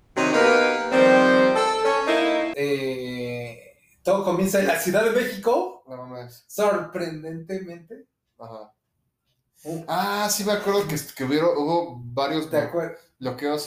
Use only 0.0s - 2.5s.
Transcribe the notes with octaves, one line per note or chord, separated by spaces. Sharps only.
C3 D#3 F#3 D#4
A#3 B3 D#4 G4 A#4 B4
D#3 F3 G3 C4
A4
C#4
A#3 D#4 E4